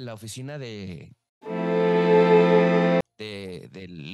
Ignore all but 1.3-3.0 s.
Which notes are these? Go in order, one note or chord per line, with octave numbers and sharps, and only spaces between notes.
F3 A3 C4 E4 A4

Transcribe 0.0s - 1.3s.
la oficina de,